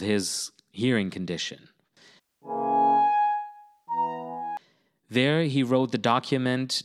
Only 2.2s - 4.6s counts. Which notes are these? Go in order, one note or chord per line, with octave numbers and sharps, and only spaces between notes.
C#3 E3 A#3 C#4 G#5
E3 B3 A#5
G#5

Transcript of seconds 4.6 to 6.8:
There, he wrote the document